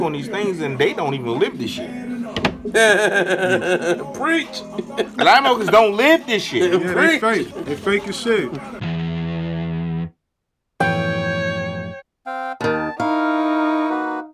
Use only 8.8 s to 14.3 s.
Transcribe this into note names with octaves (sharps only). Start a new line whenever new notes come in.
B1 E2
F#2 A2 E3 F3 A3 B3 C#5 G5
C4 F5 G5
D#2 D#3 A5
D#4 E4 A#4 F5 C#6
A#3 F#4 B4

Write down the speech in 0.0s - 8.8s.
on these things and they don't even live this shit. Preach. A lot of motherfuckers don't live this shit. Yeah, they fake. They fake as shit.